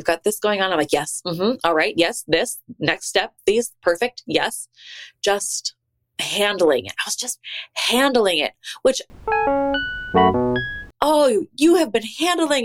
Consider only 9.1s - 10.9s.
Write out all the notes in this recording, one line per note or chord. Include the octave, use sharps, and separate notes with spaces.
A4 G#5
C#4
F#6
F#2 A3 F#4 B5
B2
G#6